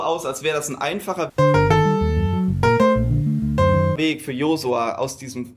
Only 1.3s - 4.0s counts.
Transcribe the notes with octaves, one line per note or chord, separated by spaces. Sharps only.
D3 C5
G1 A#4
D#3 A4
G3
D#2
F#2
F#3
F#1
A#2 A#4
A3 C5
A#1
D3
A3
D2
F#2 C5
D#3